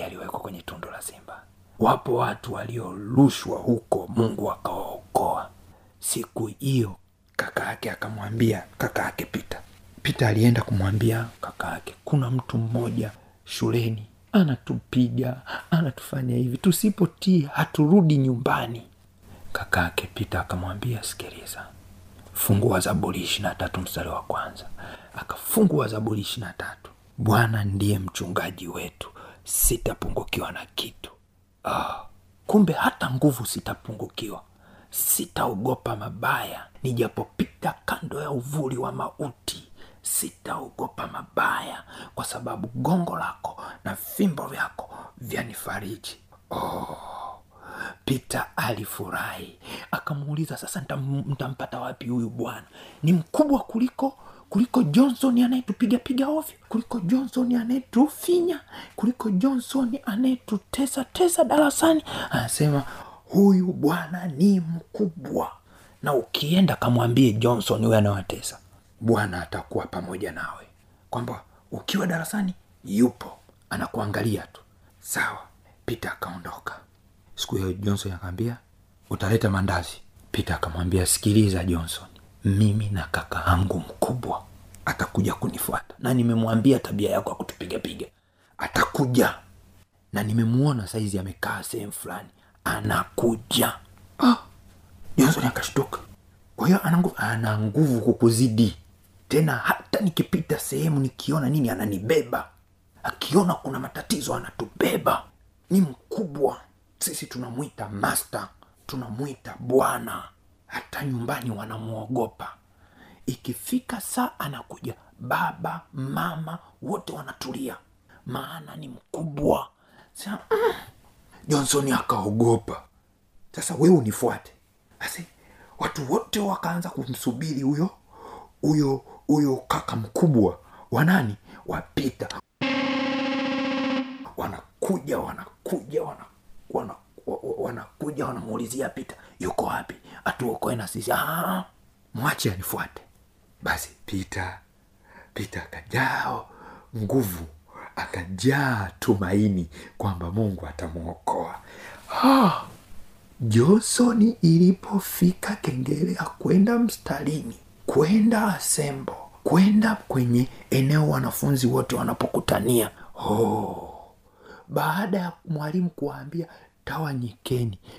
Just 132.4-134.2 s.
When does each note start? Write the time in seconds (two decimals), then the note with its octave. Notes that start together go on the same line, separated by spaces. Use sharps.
132.62 C4 C#4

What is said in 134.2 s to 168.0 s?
wanakuja wanakuja wana, wana, wa- wa- wanakuja wanamuulizia pita yuko wapi? Atuokoe na sisi. "Ah, mwache anifuate. Basi pita pita akajao nguvu akajaa tumaini kwamba mungu atamwokoa. Ah, jonsoni ilipofika kengele ya kwenda mstarini kwenda asembo kwenda kwenye eneo wanafunzi wote wanapokutania. Oh, baada ya mwalimu kuwaambia tawanyikeni